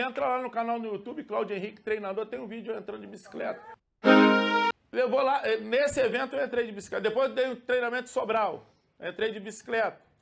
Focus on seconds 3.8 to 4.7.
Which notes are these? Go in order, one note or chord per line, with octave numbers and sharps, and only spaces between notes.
G#3 C4 D#4 A#4